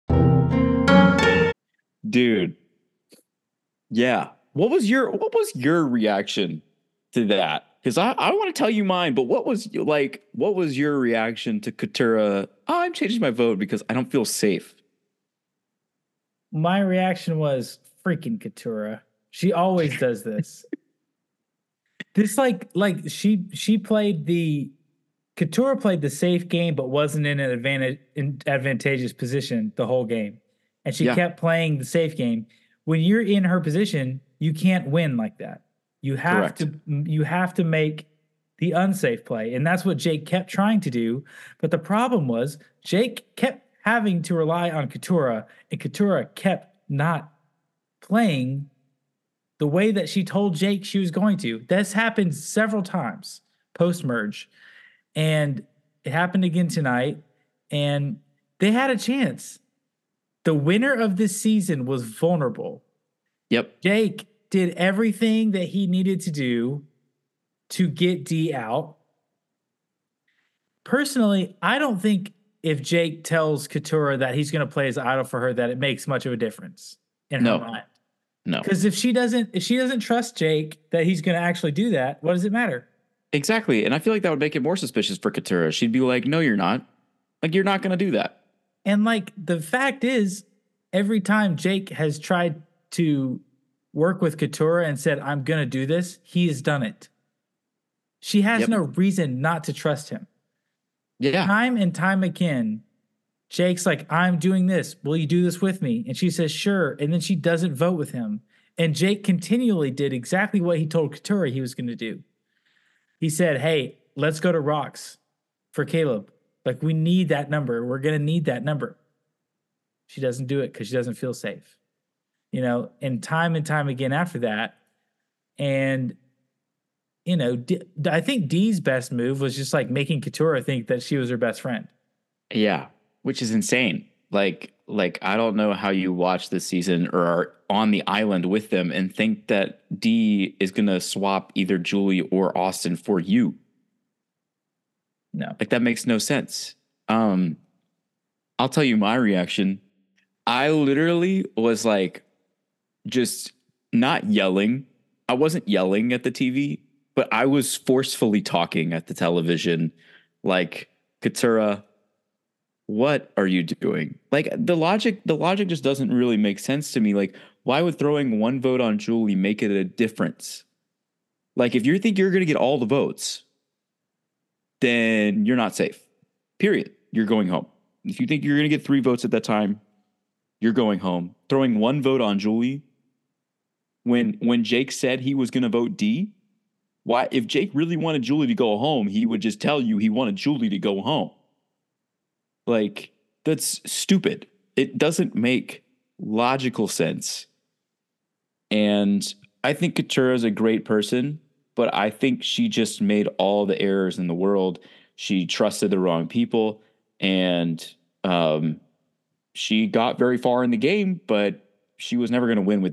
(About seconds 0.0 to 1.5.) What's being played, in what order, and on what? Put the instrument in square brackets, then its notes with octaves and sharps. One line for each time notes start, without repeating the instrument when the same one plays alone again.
[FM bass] E2 [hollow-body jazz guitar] C3 A#4
[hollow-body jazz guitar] A#3 C4
[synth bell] F#3 F6 G7 [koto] C#4
[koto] A#4 A5 [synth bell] C#7 E7